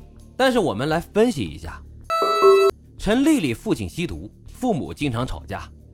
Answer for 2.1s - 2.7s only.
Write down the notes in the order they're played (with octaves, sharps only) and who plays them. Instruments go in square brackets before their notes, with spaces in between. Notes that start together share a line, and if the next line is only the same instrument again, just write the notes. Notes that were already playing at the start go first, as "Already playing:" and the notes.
Already playing: [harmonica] E5
[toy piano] G#4
G4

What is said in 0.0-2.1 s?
但是我们来分析一下：